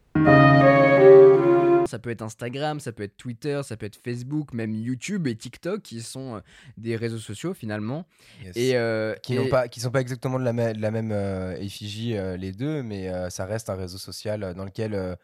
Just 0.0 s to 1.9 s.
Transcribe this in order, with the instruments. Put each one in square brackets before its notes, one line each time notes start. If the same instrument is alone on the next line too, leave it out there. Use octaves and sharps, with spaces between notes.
[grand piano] D#3
[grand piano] C#3 [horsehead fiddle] D#5
[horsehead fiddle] C#5
G4
F4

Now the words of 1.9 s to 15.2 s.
Ça peut être Instagram, ça peut être Twitter, ça peut être Facebook, même YouTube et TikTok, qui sont euh, des réseaux sociaux finalement. Yes. Et, euh, qui et- n'ont pas qui sont pas exactement de la, ma- de la même euh, effigie euh, les deux mais ça reste un réseau social dans lequel